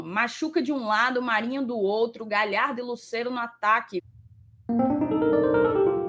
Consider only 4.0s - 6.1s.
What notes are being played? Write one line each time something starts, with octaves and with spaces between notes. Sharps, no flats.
A#3
C4
D4
D#4
A4
A#4
D5
C5
A#4
A4
G4
F4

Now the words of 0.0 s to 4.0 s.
Machuca de um lado, Marinho do outro, Galhardo e Luceiro no ataque.